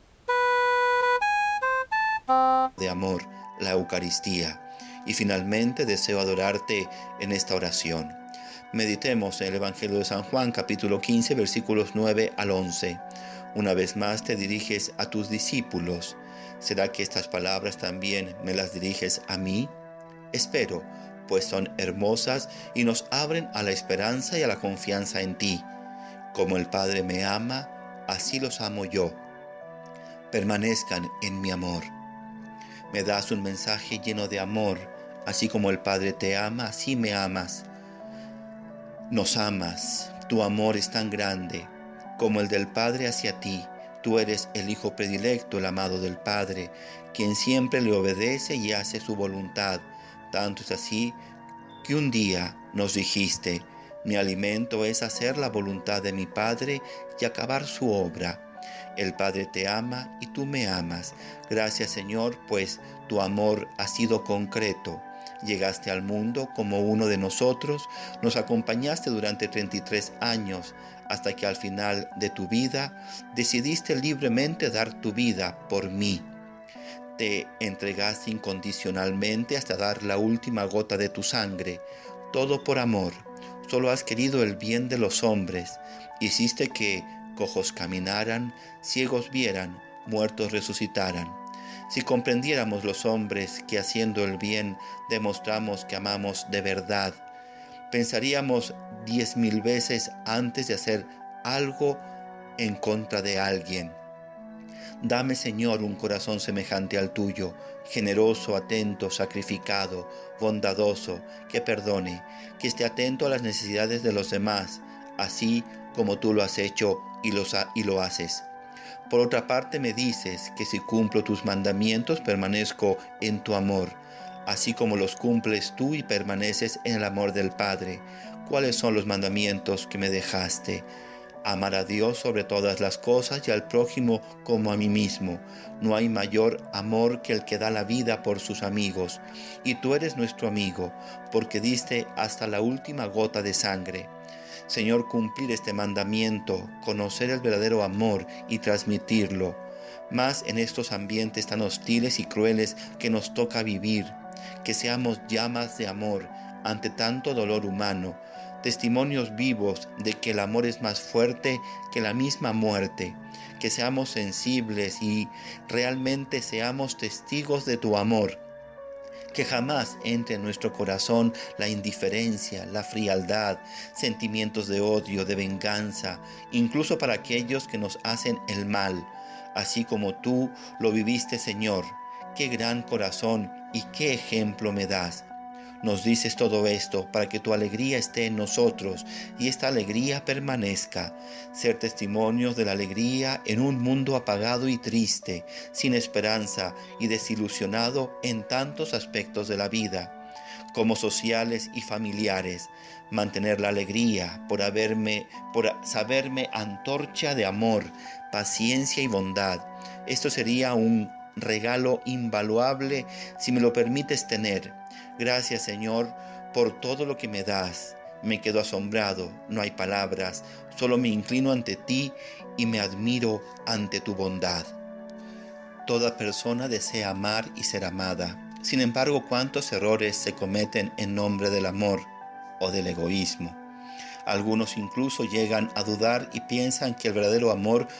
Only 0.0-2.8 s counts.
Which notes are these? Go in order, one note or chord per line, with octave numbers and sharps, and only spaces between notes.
B4
B4
G#5
C5
A5
C4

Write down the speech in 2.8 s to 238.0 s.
de amor, la Eucaristía. Y finalmente deseo adorarte en esta oración. Meditemos en el Evangelio de San Juan capítulo 15 versículos 9 al 11. Una vez más te diriges a tus discípulos. ¿Será que estas palabras también me las diriges a mí? Espero, pues son hermosas y nos abren a la esperanza y a la confianza en ti como el Padre me ama, así los amo yo. Permanezcan en mi amor. Me das un mensaje lleno de amor, así como el Padre te ama, así me amas. Nos amas, tu amor es tan grande como el del Padre hacia ti. Tú eres el Hijo predilecto, el amado del Padre, quien siempre le obedece y hace su voluntad. Tanto es así que un día nos dijiste, mi alimento es hacer la voluntad de mi Padre y acabar su obra. El Padre te ama y tú me amas. Gracias Señor, pues tu amor ha sido concreto. Llegaste al mundo como uno de nosotros, nos acompañaste durante 33 años, hasta que al final de tu vida decidiste libremente dar tu vida por mí. Te entregaste incondicionalmente hasta dar la última gota de tu sangre, todo por amor solo has querido el bien de los hombres, hiciste que cojos caminaran, ciegos vieran, muertos resucitaran. Si comprendiéramos los hombres que haciendo el bien demostramos que amamos de verdad, pensaríamos diez mil veces antes de hacer algo en contra de alguien. Dame, Señor, un corazón semejante al tuyo, generoso, atento, sacrificado, bondadoso, que perdone, que esté atento a las necesidades de los demás, así como tú lo has hecho y, y lo haces. Por otra parte me dices que si cumplo tus mandamientos permanezco en tu amor, así como los cumples tú y permaneces en el amor del Padre. ¿Cuáles son los mandamientos que me dejaste? amar a Dios sobre todas las cosas y al prójimo como a mí mismo. No hay mayor amor que el que da la vida por sus amigos. Y tú eres nuestro amigo, porque diste hasta la última gota de sangre. Señor, cumplir este mandamiento, conocer el verdadero amor y transmitirlo, más en estos ambientes tan hostiles y crueles que nos toca vivir, que seamos llamas de amor ante tanto dolor humano, testimonios vivos de que el amor es más fuerte que la misma muerte, que seamos sensibles y realmente seamos testigos de tu amor, que jamás entre en nuestro corazón la indiferencia, la frialdad, sentimientos de odio, de venganza, incluso para aquellos que nos hacen el mal, así como tú lo viviste, Señor. Qué gran corazón y qué ejemplo me das. Nos dices todo esto para que tu alegría esté en nosotros y esta alegría permanezca. Ser testimonios de la alegría en un mundo apagado y triste, sin esperanza y desilusionado en tantos aspectos de la vida como sociales y familiares, mantener la alegría por haberme, por saberme antorcha de amor, paciencia y bondad. Esto sería un regalo invaluable si me lo permites tener Gracias Señor por todo lo que me das. Me quedo asombrado, no hay palabras, solo me inclino ante ti y me admiro ante tu bondad. Toda persona desea amar y ser amada. Sin embargo, cuántos errores se cometen en nombre del amor o del egoísmo. Algunos incluso llegan a dudar y piensan que el verdadero amor